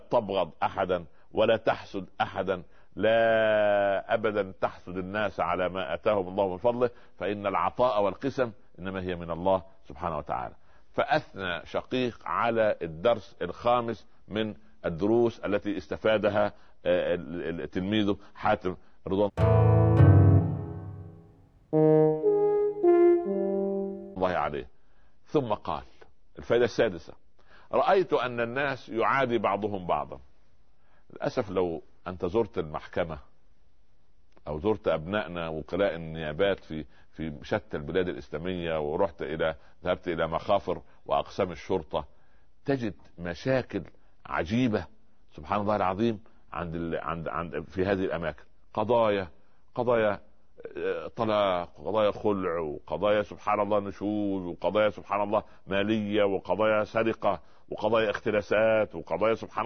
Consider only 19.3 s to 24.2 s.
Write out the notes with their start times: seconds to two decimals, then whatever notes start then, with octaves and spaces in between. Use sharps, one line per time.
19.37 E2 A2
19.97 G2 C#3
21.73 D#3
22.24 G#4
22.84 F4
23.26 G3